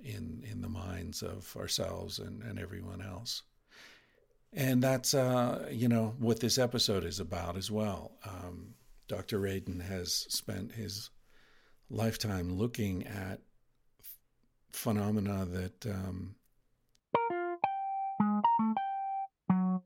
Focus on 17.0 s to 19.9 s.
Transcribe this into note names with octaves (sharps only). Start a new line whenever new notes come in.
A#4
F4
G5
G#3
A#5
A3
G5
F#3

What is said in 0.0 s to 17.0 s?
in in the minds of ourselves and, and everyone else. And that's uh, you know what this episode is about as well. Um, Dr. Radin has spent his lifetime looking at phenomena that um,